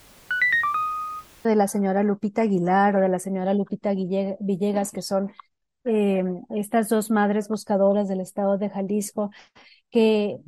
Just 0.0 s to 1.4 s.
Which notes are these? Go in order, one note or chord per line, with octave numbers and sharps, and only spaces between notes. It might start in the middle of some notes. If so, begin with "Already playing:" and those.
F#6
B6
A#6
D6
D#6